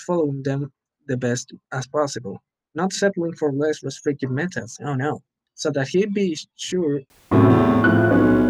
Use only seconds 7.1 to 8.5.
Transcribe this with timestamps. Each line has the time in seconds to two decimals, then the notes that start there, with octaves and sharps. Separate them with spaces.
7.31 F#2 A2 C3
7.49 E2
7.84 A2 F3 F#6
8.11 B1 C#4